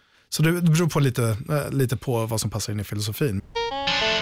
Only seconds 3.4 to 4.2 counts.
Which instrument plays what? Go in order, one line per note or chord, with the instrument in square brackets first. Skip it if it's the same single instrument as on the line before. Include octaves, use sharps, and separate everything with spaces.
[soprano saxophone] A#4
C#4
[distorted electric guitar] F3 D4
[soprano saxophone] A3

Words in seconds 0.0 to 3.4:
Så det, det beror på lite, eh, lite på vad som passar in i filosofin,